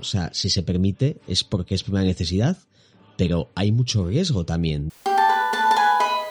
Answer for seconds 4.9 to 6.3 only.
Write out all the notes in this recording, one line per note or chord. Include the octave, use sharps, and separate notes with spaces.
G4
A5
B4
B4 A5
A5
B4 G#5
D#5 B5